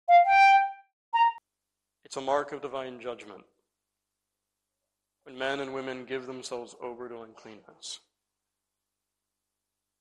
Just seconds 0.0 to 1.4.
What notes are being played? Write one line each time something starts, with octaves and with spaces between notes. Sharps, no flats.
F5
G5
A#5